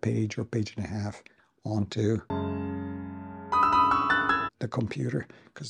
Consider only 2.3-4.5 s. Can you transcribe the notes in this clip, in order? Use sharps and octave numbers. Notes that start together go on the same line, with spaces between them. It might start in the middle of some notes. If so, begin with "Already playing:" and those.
Already playing: F#2 C#3 G#3 A5
B5 D#6
E6
B5 D#6
C#6 E6
F#6 A6
E6 G#6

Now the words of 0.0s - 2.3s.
page or page and a half onto